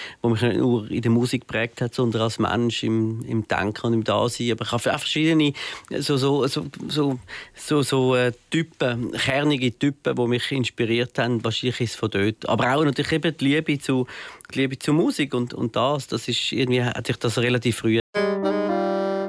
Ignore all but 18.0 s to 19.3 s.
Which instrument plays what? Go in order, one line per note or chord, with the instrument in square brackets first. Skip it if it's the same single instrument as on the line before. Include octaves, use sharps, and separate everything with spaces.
[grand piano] G3 [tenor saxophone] G#3
[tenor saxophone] G3 [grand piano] D#4
[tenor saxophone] G#3
[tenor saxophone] G3 [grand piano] F4